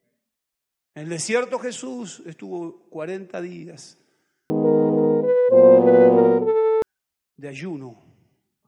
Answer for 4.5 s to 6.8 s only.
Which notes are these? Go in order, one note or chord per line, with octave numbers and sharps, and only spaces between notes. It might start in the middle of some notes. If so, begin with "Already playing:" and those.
Already playing: D#3 G#3 B3
A#4
A#4
B4
A#2 F#3 B3 C5
B4
A#4
A4